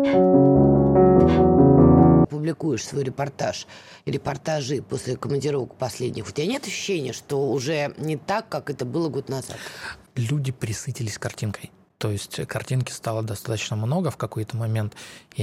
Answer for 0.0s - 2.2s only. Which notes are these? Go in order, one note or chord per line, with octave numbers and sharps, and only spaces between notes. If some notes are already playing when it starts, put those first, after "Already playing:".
Already playing: C#4
F#3
C#3
C#2
C#4
F#3
E2
F#3
C#3
E2
E2